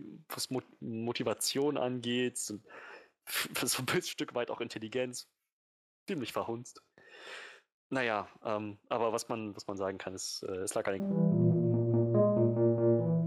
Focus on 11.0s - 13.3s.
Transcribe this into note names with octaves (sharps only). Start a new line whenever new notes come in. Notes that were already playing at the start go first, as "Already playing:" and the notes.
Already playing: G3
E3
A#2
A#2
A#2
A#2
G#3
A#2
A#2
A#2
E3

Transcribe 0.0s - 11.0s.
was Motivation angeht, so ein Stück weit auch Intelligenz, ziemlich verhunzt. Naja, ähm, aber was man, was man sagen kann, ist, äh, es lag an den